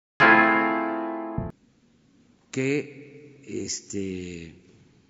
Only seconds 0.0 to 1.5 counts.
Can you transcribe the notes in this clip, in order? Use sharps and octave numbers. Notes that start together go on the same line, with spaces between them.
A3 C4 E4 F4 G#4